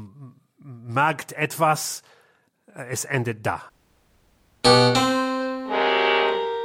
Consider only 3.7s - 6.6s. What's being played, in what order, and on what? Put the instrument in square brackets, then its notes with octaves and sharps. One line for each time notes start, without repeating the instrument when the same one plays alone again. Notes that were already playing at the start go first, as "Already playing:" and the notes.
[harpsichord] B2 G4 [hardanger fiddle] F#5
[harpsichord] C4 [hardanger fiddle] C5
[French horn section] D2 F#3 G#3 [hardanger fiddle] G4 A#4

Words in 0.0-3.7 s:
mag etwas, äh, es endet da.